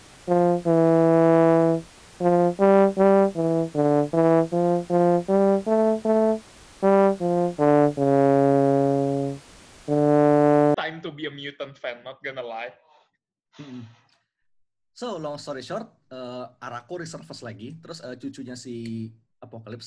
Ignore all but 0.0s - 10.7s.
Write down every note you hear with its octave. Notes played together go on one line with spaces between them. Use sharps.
F3
E3
F3
G3
G3
E3
D3
E3
F3
F3
G3
A3
A3
G3
F3
D3
C#3
D3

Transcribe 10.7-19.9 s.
time to be a mutant fan, not gonna lie. Mm-mm. So long story short, eh, Arako resurface lagi, terus eh, cucunya si Apocalypse